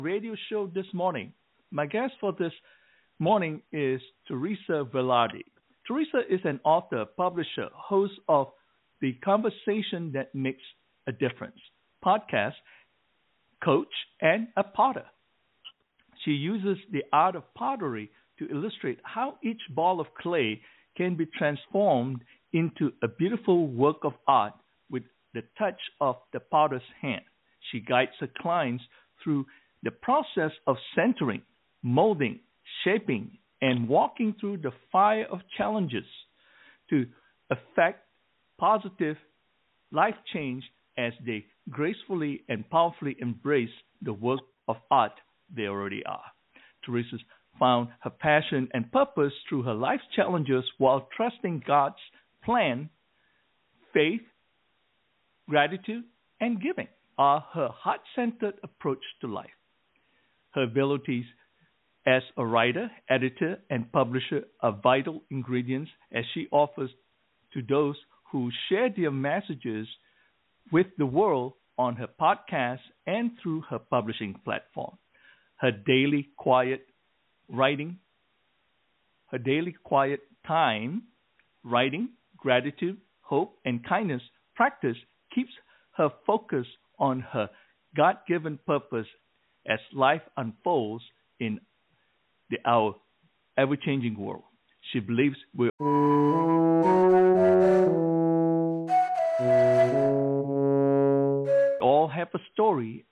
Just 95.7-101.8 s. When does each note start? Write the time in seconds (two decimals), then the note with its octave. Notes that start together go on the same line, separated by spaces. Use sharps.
95.81 D3 B5
96.32 E3
96.84 F#3 A#5
97.10 F#5
97.35 F#3 E5
97.61 D5
97.87 E3
98.89 F#5
99.15 F#5
99.18 E5
99.40 B2
99.92 C#3
100.44 C#3
101.46 C#5